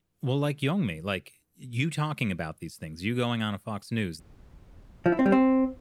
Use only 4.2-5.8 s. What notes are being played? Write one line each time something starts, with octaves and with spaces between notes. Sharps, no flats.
F3
E4
C4
G3
C4